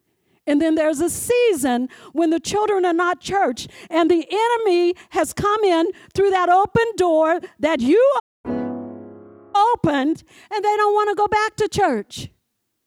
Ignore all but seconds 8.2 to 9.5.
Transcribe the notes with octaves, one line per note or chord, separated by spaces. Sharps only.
G#2 F3 G#3 B3 C#4 E4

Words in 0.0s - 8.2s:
And then there's a season when the children are not church, and the enemy has come in through that open door that you